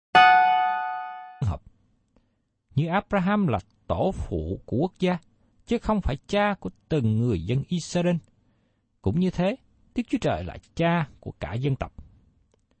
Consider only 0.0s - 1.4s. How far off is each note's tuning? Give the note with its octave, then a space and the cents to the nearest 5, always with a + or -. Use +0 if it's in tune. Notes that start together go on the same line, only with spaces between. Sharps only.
F#5 -5 A5 -15 D#6 +0